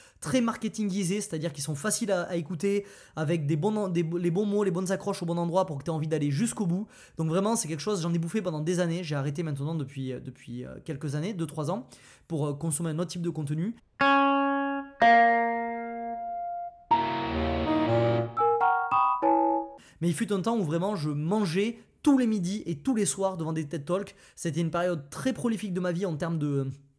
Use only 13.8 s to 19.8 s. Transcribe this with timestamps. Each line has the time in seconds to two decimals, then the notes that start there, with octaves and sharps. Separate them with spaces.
14.01 C#4
15.02 A#3 F5
16.91 A#3 E4 A#5
17.28 D#2
17.66 D#4
17.87 A#2
18.37 A#4 G#5 E6
18.60 F#5 G5 A#5 C#6 F6
18.91 G5 B5 C#6 D#6 E7
19.22 E4 B4 C#5 G#5 A5